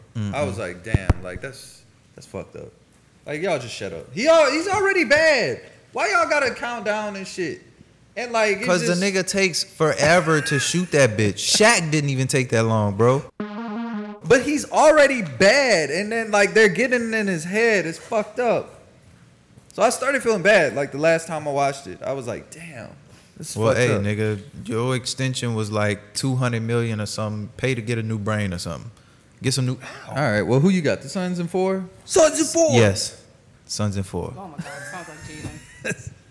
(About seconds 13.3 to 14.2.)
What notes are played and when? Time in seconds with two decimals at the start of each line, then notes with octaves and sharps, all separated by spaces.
13.40 G#3
13.58 A#3
13.68 G#3
13.76 A#3
13.93 G#3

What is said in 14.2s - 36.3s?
But he's already bad, and then like they're getting in his head. It's fucked up. So I started feeling bad. Like the last time I watched it, I was like, "Damn, this is Well, fucked hey, up." nigga, your extension was like 200 million or something. Pay to get a new brain or something. Get some new. All right, well, who you got? The Suns in four. Suns in four. Yes. Sons and four. Oh my god, sounds like Jaden.